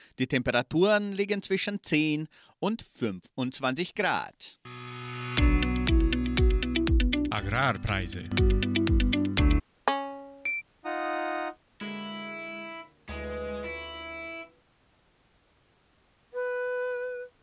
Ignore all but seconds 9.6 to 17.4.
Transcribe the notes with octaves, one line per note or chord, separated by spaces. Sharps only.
C#4
D7
D#4 F4 F#5 A#5 D#6
D3 F#3 G#3 A#3 E4
D2 E3 G#3 B3
C#4 E4 F4
B4